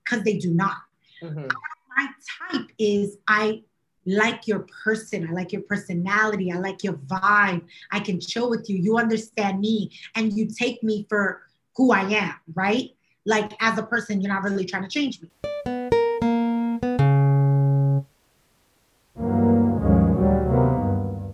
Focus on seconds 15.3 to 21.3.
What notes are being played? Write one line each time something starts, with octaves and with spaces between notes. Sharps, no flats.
D5
B3
A#4
A#3
B3
C#3
D2 G2 E3 F#3 A#3
D2 G2 D#3 F3 G#3 C#4
D2 A#2 F#3 G3
C3 D#3 A#3 B3
G2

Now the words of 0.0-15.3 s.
because they do not. Mm-hmm. My type is I like your person. I like your personality. I like your vibe. I can chill with you. You understand me and you take me for who I am, right? Like as a person, you're not really trying to change me.